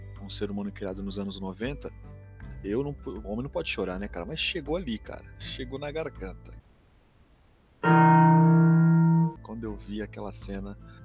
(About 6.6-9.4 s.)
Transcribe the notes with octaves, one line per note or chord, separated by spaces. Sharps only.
E3 A#4